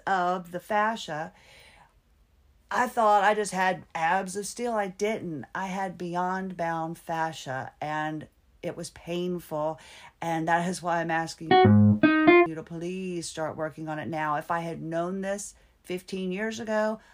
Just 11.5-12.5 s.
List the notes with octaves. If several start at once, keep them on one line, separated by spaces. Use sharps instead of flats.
F#4
G#2
D#4
F4